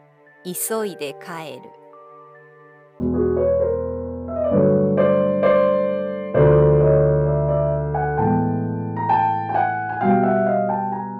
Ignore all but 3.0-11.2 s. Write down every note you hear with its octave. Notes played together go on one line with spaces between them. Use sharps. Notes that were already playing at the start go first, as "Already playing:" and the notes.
Already playing: E2 B2 G#3
F#4 G#4
B4 C#5
A#4 C5
E5
D#5
D5
G2 D3 F#3 A3 B4 C#5
C5 D5
C5 D5
D2 D3 F3 C5 D5
C#5 D#5
D5 E5
D5 E5
F#5 G#5
A2 E3 G#3 B3 G5 A5
A#5
G5 A5
G5
F#5 G#5
G#5
B2 G3 B3 F5 G5
E5 F#5
D#5 F5
G5 A5
G#5 A#5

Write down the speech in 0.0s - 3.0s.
急いで帰る。